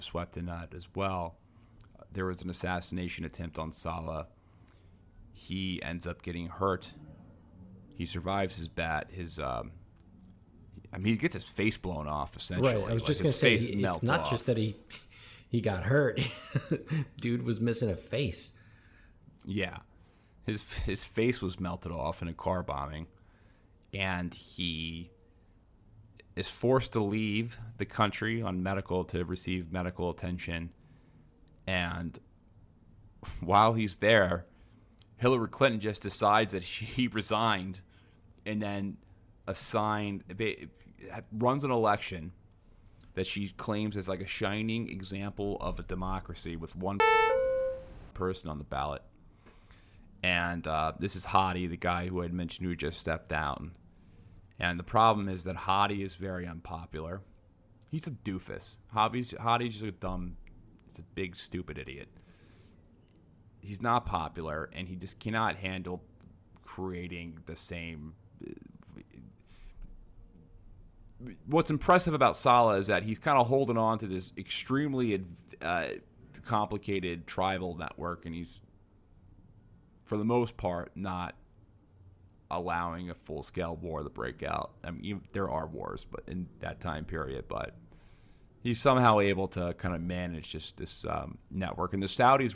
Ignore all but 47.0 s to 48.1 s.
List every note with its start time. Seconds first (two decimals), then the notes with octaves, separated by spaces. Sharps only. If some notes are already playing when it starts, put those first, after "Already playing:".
Already playing: A4 A#4
47.30 C5